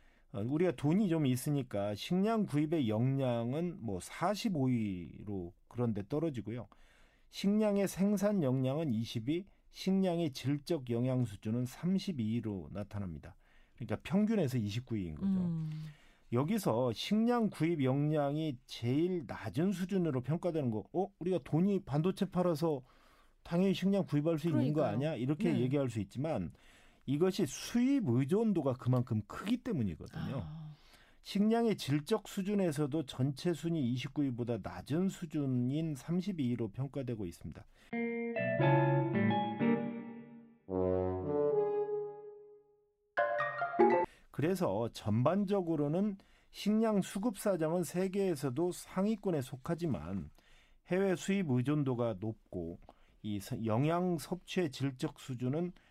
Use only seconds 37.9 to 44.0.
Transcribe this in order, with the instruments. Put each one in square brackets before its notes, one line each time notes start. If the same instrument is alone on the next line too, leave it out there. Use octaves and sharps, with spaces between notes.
[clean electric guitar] A#3
B1 D5 E5
C#3 E4 F4 C#5 G#5 A5
A2 G3
G#5
D3 G3 A#3 A#4
[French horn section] F#2
D3
G#4
[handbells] D5 F5 C6 F#6 G#6
D6 D#6 A#6
F5 F6
A#3 F4 G4 G#4 G#5 C#7
C5 A5 B6